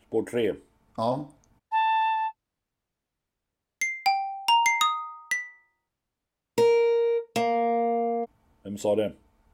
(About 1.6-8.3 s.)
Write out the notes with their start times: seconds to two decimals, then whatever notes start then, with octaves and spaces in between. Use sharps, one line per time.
1.72 A5
3.81 C7
4.06 G5
4.48 A#5
4.66 C7
4.81 D#6
5.31 B6
6.58 A#4
7.36 A#3